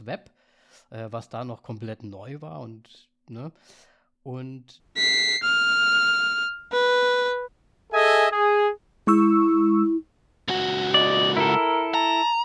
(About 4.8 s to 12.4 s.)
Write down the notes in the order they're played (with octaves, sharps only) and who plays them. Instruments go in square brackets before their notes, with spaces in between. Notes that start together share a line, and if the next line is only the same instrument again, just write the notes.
[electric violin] B6 C7
F6
B4
[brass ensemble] G#4 A4 D#5 E5 G#5
G#4
[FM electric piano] G#3 C#6 E6 [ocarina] E4
[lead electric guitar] C#2 F#4
[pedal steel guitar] D5 [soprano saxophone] D#5
[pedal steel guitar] E4 A4 [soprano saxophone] A#4
[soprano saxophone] A5 [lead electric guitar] A#5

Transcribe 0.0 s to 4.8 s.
Web, äh, was da noch komplett neu war und Ne? Und